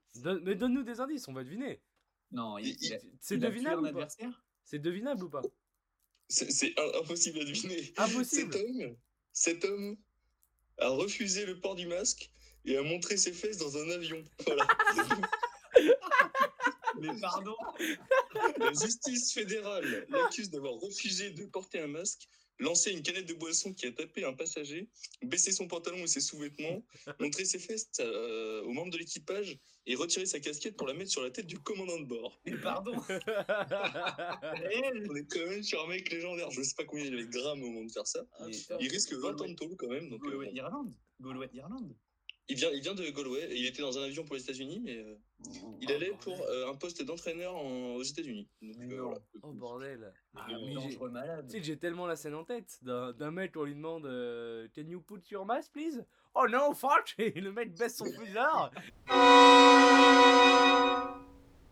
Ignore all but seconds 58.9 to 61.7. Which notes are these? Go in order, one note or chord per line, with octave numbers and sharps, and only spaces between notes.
C4 C#4 F#4 B4 D#6